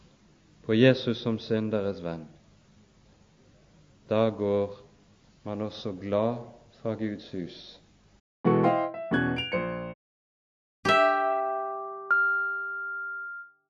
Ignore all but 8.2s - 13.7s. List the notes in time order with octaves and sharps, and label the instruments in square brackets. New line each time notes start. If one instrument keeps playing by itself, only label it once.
[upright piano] B2 E3 G#3 F#4 A4 C#6
E4 C5 D#5 F5 G5 C6
E5
E2 B2 C#4 F#6 G#6
D7 F7
A#1 C5 C#7
[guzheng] G4 E5
[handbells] F6